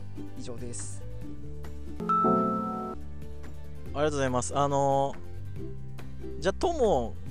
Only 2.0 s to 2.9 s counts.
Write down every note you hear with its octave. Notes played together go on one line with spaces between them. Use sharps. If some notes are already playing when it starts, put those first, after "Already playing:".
Already playing: F3 A3 G#4
E6
B2 F#3 A3 C4